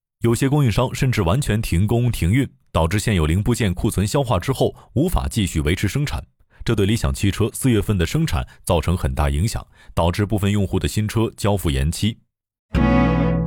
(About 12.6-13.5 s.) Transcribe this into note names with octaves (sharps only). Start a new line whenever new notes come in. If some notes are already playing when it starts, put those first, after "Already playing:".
B1 E3 A3 B3 C#4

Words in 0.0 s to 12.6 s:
有些供应商甚至完全停工停运。导致现有零部件库存消化之后无法继续维持生产，这对理想汽车四月份的生产造成很大影响，导致部分用户的新车交付延期。